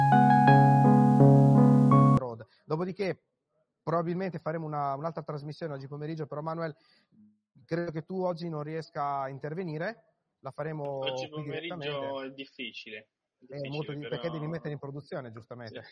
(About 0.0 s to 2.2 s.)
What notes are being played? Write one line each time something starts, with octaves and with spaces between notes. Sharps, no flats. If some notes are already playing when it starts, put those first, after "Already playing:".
Already playing: C#3 G#5
G#3 B3 F#5
G#5
C#3 G#5
G#3 B3
C#3
G#3 B3
C#3 C#6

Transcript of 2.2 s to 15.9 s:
road. Dopodiché probabilmente faremo una- un'altra trasmissione oggi pomeriggio, però Manuel credo che tu oggi non riesca a intervenire, la faremo Oggi pomeriggio è difficile. È difficile, molto di- però- perché devi mettere in produzione, giustamente.